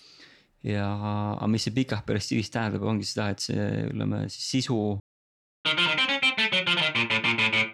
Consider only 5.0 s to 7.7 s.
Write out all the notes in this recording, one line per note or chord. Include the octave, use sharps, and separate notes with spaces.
D#3
F3
D#3
C4
C#4
C4
A3
F#3
F3
F3
D#3
A#2
A2
A#2
A2
A2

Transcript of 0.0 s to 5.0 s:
Ja, aga mis see pikas perspektiivis tähendab, ongi seda, et see, ütleme siis sisu,